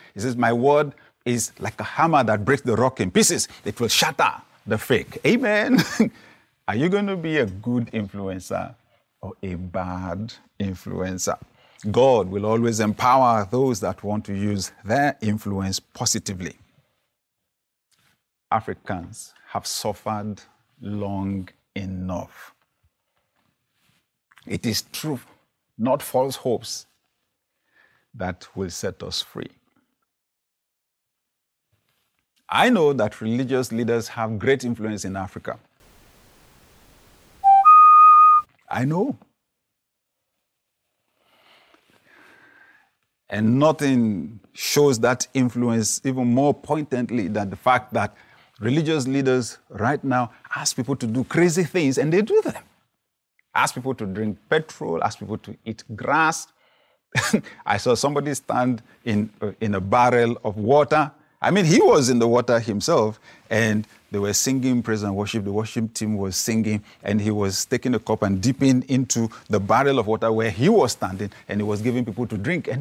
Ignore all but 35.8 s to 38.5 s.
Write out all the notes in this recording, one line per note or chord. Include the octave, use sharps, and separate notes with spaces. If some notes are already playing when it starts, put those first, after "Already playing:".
G5
D#6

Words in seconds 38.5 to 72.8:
I know. And nothing shows that influence even more pointedly than the fact that religious leaders right now ask people to do crazy things and they do them. Ask people to drink petrol, ask people to eat grass, I saw somebody stand in, uh, in a barrel of water. I mean, he was in the water himself, and they were singing praise and worship. The worship team was singing, and he was taking a cup and dipping into the barrel of water where he was standing, and he was giving people to drink, and